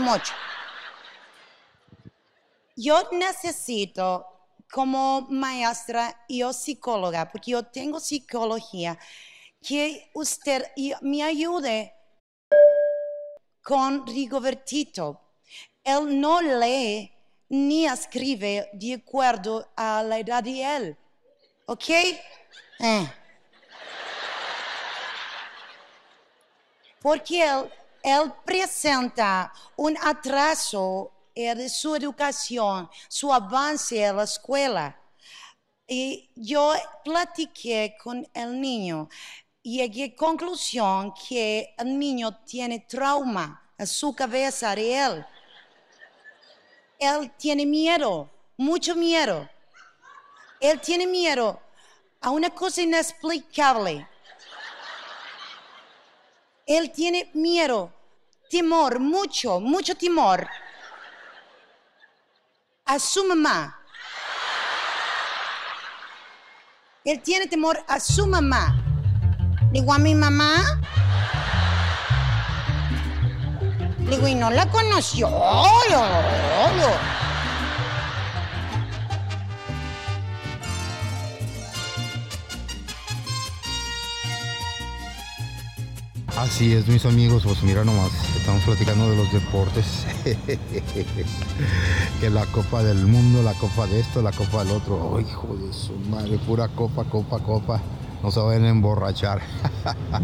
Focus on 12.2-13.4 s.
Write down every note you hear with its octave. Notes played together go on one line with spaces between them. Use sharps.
D5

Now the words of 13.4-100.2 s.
con Rigobertito. Él no lee ni escribe de acuerdo a la edad de él. ¿Ok? Eh. Porque él, él presenta un atraso de su educación, su avance en la escuela. Y yo platiqué con el niño y llegué a conclusión que el niño tiene trauma en su cabeza de él. Él tiene miedo, mucho miedo. Él tiene miedo a una cosa inexplicable. Él tiene miedo, temor, mucho, mucho temor a su mamá. Él tiene temor a su mamá. Digo, a mi mamá. Digo, y no la conoció. Así es, mis amigos, pues mira nomás, estamos platicando de los deportes. que la Copa del Mundo, la Copa de esto, la Copa del otro. Hijo de su madre, pura copa, copa, copa. No se a emborrachar.